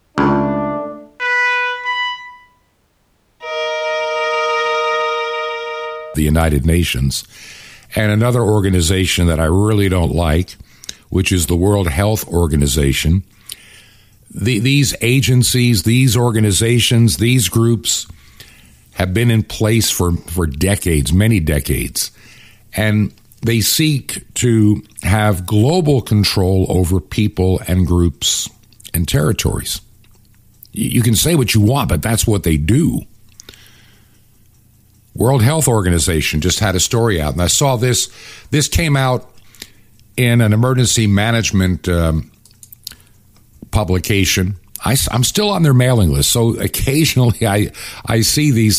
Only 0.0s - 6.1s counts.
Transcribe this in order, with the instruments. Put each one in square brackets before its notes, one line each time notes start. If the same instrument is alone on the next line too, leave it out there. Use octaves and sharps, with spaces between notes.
[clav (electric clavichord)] C#2 [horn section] A3 D4
[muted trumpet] B4
B5
[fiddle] A#4 [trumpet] D#5